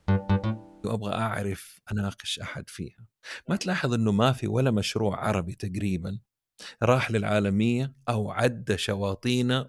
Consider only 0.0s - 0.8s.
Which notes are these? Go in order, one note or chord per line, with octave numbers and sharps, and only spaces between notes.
G2
G2
A2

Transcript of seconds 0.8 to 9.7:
وأبغى أعرف أناقش أحد فيها. ما تلاحظ إنه ما في ولا مشروع عربي تقريبا راح للعالمية أو عدى شواطئنا